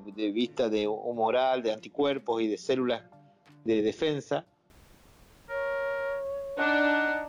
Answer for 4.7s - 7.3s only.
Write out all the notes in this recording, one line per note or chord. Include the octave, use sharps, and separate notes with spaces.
A#4 C#5
D4 D#4 F#5